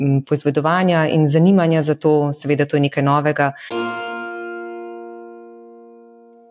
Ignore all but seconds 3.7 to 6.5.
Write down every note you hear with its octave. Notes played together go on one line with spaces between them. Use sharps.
A#3 F4